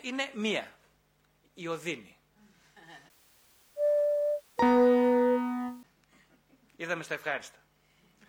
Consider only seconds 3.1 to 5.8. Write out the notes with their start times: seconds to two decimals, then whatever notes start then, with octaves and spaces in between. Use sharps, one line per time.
3.78 D5
4.59 B3 B4 A#5